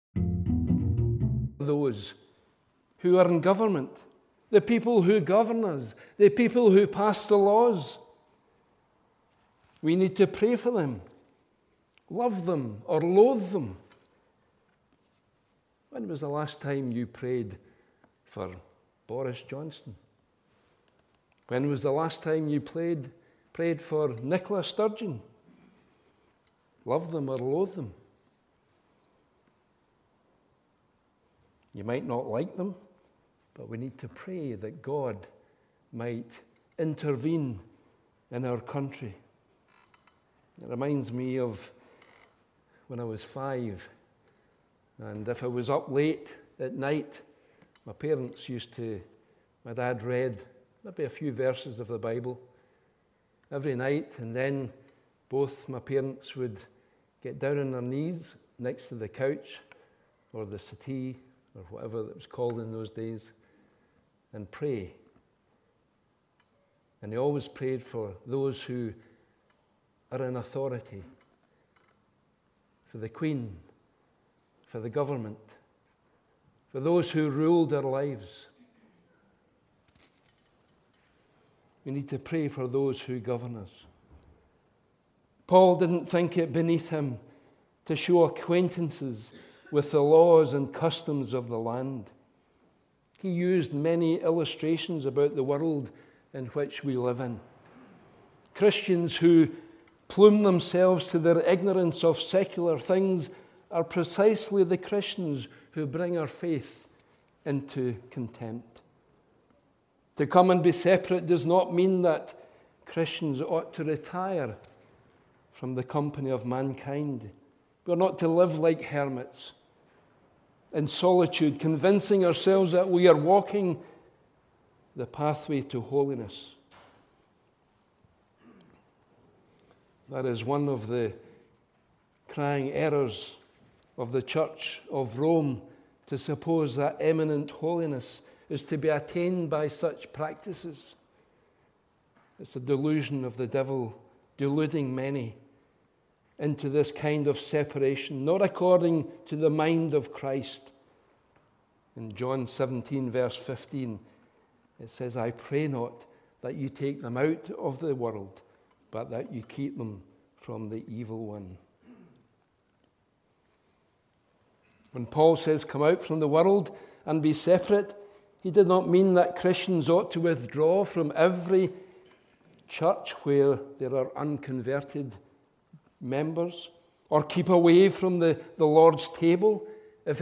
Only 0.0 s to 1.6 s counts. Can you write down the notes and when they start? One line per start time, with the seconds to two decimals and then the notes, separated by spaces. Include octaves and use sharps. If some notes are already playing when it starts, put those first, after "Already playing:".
0.16 G#1 F2
0.46 G#1 E2 B3
0.67 D2 G2 F3 B3
0.80 E1 F#2 A#2
0.97 D2 A#2
1.20 C#2 B2 A3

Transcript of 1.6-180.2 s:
those who are in government, the people who govern us, the people who pass the laws. We need to pray for them, love them, or loathe them. When was the last time you prayed for Boris Johnson? When was the last time you played, prayed for Nicola Sturgeon? Love them or loathe them. You might not like them, but we need to pray that God might intervene in our country. It reminds me of when I was five, and if I was up late at night, my parents used to My dad read maybe a few verses of the Bible every night, and then both my parents would get down on their knees next to the couch or the settee or whatever it was called in those days and pray. And he always prayed for those who are in authority, for the Queen, for the government, for those who ruled their lives. We need to pray for those who govern us. Paul didn't think it beneath him to show acquaintances with the laws and customs of the land. He used many illustrations about the world in which we live in. Christians who plume themselves to their ignorance of secular things are precisely the Christians who bring our faith into contempt. To come and be separate does not mean that Christians ought to retire from the company of mankind. We're not to live like hermits in solitude, convincing ourselves that we are walking the pathway to holiness. That is one of the crying errors of the Church of Rome to suppose that eminent holiness is to be attained by such practices. It's a delusion of the devil deluding many into this kind of separation, not according to the mind of Christ. In John 17, verse 15, it says, I pray not that you take them out of the world, but that you keep them from the evil one. When Paul says, Come out from the world and be separate, he did not mean that Christians ought to withdraw from every church where there are unconverted members, or keep away from the, the Lord's table if